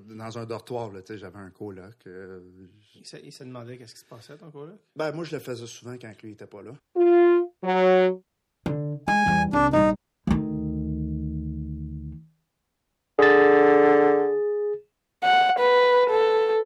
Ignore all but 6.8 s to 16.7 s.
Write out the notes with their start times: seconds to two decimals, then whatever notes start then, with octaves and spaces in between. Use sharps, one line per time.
6.96 F4
7.64 F#3
8.66 D3
9.08 G#3 G#5
9.26 E2 G3
9.53 C2 D4
9.73 A#1 G3 D#4
10.27 D2 D#3
13.19 D3 G#4 A6
15.24 F#5
15.60 B4
16.11 A4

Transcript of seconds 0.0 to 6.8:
Dans un dortoir, là, tu sais, j'avais un coloc. euh, Il se, il se demandait qu'est-ce qui se passait, ton coloc? ben, moi, je le faisais souvent quand lui était pas là.